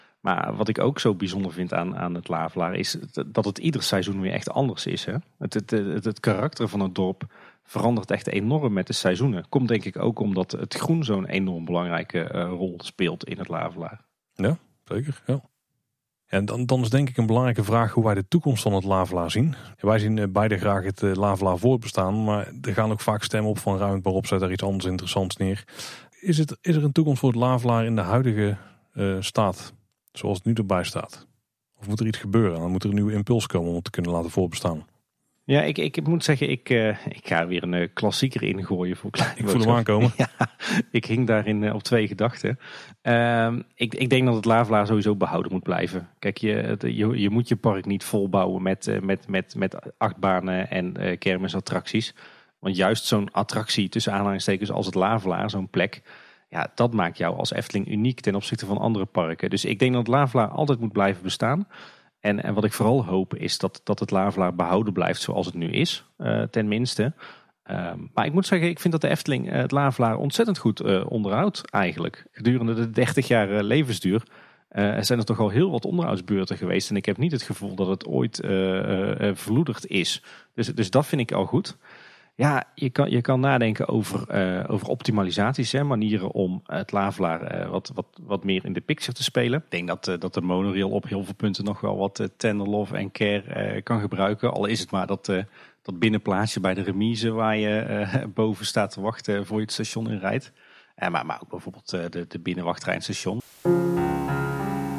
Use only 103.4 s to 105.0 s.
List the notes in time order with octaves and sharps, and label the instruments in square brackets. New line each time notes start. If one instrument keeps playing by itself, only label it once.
[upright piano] C#3 [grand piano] F3
[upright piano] C#2
C#3
G3